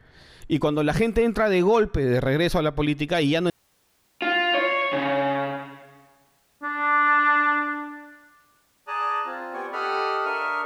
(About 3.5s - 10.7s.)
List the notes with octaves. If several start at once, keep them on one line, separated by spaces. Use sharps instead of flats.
F4
C#5
C#3
D4
G#4 D5 A5 A#5 D#6 F#6
C4 F4
B3 G4 D5 G#5 C#6
G4 A4 D#5 F#5 B5 F6
D4 A#4 E5 C#6 D#6 F6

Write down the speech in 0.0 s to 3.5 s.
Y cuando la gente entra de golpe de regreso a la política y ya no